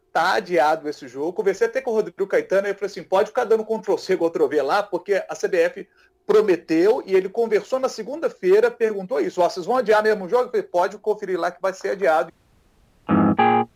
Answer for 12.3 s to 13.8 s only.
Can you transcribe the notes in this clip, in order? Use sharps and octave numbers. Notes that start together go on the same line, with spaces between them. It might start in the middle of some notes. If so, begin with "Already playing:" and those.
F2 G#2 E3
A#2 G#4 G5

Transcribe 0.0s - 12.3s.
tá adiado esse jogo. Conversei até com o Rodrigo Caetano e ele falou assim: pode ficar dando Ctrl-C, Ctrl-V lá, porque a CBF prometeu e ele conversou na segunda-feira, perguntou isso: vocês vão adiar mesmo o jogo? Eu falei, pode conferir lá que vai ser adiado,